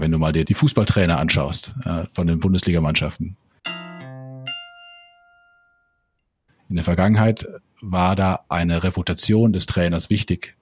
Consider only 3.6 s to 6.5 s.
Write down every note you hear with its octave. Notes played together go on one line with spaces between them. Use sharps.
F3 D#4 E4 F5
C3
F5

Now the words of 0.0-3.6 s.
Wenn du mal dir die Fußballtrainer anschaust äh, von den Bundesligamannschaften.